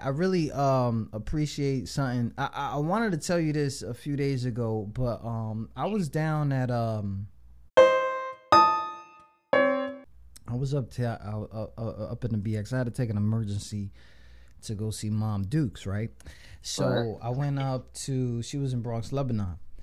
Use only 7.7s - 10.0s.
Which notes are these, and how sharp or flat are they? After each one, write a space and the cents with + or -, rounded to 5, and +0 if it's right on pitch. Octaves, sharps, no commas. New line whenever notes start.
C5 +0 D#5 +10
A5 +0 D#6 +0
C4 +0 C#5 +30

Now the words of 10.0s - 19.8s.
I was up to uh, uh, uh, up in the BX. I had to take an emergency to go see Mom Dukes, right? So Right. I went up to she was in Bronx, Lebanon.